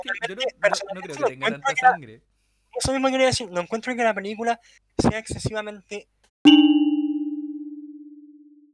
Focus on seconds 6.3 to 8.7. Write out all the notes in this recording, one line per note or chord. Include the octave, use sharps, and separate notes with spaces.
D4 D#4 F7 F#7